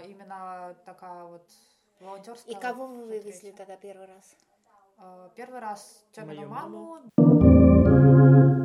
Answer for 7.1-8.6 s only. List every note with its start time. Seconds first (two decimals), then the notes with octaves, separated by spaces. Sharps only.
7.18 D3 E3 A#3 B3 D4
7.41 E2 A2 G3 C4 D5
7.86 C#3 C4 F4 G#4